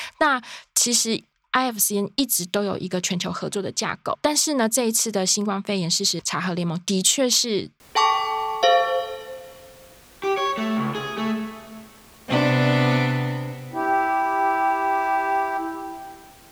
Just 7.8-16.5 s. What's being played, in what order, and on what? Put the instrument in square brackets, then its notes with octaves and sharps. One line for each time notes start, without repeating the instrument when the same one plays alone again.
[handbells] A4 G5 A5 C#6 D6
A4 C5 F5
[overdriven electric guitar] G4
C#5
A3
C#2
G#4
A3
[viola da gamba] C3 B3 D4
[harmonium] E4 G4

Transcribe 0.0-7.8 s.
那 其实 IFCN 一直都有一个全球合作的架构，但是呢，这一次的新冠肺炎事实查核联盟的确是。